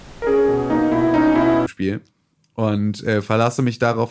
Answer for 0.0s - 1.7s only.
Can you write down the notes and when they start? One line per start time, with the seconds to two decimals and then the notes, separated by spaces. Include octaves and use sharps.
0.22 A#4
0.27 C#4 G#4
0.48 B2
0.70 A#3 D#4
0.92 B2 E4
1.14 C#4 D#4
1.35 B2 E4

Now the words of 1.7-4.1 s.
Spiel und äh, verlasse mich darauf,